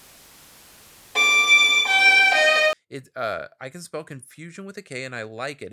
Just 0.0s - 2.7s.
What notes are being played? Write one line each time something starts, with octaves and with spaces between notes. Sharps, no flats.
D6
G5
D#5